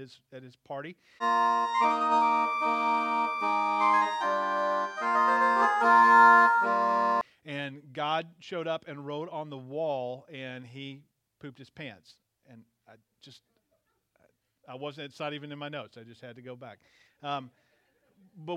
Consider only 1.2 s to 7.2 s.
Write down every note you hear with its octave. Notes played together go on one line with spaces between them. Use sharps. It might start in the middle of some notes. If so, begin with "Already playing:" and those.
Already playing: A#3 F4 A#5
C6
A#3 D#4 D6
D#6
D#6
D#6
D6
A#3 D#4
G#3 D#4
C6
G#5
A#5
G3 D4 F4 G5
D#5
A#3 F4 F5
D#5
C5
C5
G4
G#4
A#3 F4 A#4
G3 A#3 F4